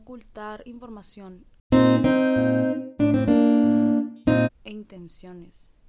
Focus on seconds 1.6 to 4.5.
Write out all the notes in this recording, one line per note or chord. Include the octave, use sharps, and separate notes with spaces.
A#2 C4 D#4
C4 D#4
A#2
A2 D4
C4
A#3 D4
A2
A#2 C4 D#4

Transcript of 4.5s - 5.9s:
e intenciones,